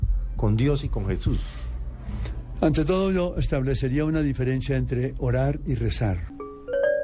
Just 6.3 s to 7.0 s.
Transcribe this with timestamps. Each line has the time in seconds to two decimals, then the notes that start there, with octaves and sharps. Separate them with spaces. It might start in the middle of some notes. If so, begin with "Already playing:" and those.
Already playing: C#4
6.40 G#4
6.68 B4
6.73 C#5
6.83 D5